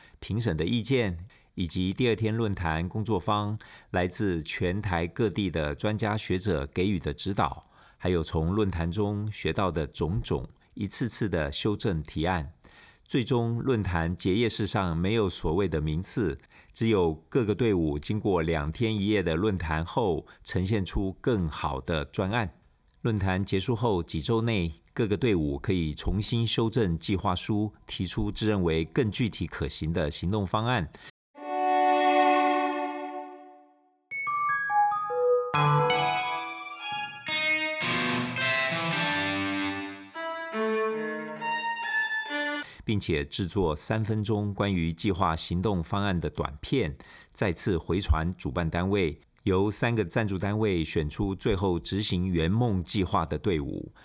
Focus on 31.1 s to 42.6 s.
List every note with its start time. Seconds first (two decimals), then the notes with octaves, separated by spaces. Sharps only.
31.42 D4 F#4
34.11 C#7
34.27 D6
34.49 G#6
34.70 G#5
34.91 D#6
35.10 B4
35.54 D3 B4 G#5
35.90 E4 F#5 G#5 D#6
36.23 D6
36.76 G#5 F6
37.28 D#4
37.82 B2 F3
38.38 C5 E5
38.72 E3
38.93 D4 G4
40.15 E4
40.52 A3
40.91 D#3
41.39 A#5
41.84 A5
42.28 D4